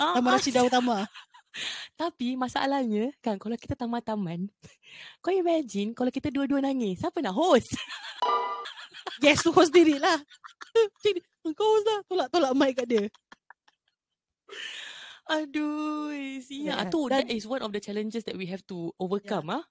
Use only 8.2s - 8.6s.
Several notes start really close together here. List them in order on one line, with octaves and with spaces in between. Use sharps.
B5 A#4 G4